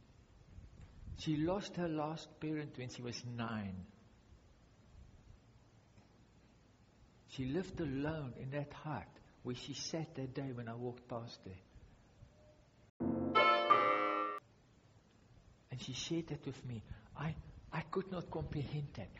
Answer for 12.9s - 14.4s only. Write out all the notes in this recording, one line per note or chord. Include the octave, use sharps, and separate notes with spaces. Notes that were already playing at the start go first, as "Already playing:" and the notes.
F#1 F2
F4 A4 B4 C5 D5
G#2 D6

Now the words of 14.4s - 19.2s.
And she shared that with me. I, I could not comprehend that.